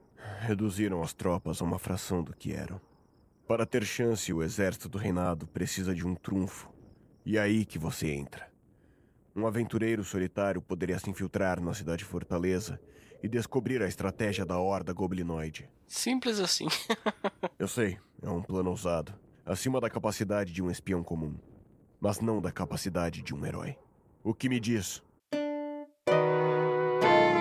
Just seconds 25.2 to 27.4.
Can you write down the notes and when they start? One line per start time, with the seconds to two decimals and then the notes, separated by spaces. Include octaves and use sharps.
25.33 D4
26.07 D#3 F#4 B4 D5 D#5
27.01 B1 D#3 G#3 F4 A4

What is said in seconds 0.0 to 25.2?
reduziram as tropas a uma fração do que eram. Para ter chance, o exército do reinado precisa de um trunfo. E é aí que você entra. Um aventureiro solitário poderia se infiltrar na cidade fortaleza e descobrir a estratégia da horda goblinoide. Simples assim. Eu sei, é um plano ousado, acima da capacidade de um espião comum, mas não da capacidade de um herói. O que me diz?